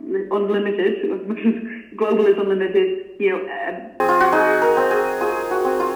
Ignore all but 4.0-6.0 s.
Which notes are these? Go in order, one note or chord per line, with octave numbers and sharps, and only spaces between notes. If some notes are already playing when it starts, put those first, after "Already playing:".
Already playing: F3 C4 G#4
F4
F#4
D#4 G#4
A#4
C4
G#4
F4 G#4
F#4
C4
F4